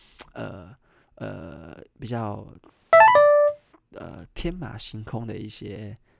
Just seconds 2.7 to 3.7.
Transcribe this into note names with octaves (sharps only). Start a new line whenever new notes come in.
E5
A5
B5
D5